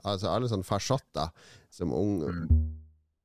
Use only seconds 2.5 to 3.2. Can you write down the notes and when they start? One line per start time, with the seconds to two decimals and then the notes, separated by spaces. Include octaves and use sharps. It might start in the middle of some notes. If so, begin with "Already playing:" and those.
Already playing: D#2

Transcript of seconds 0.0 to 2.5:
Altså alle sånne farsotter som unge, mm.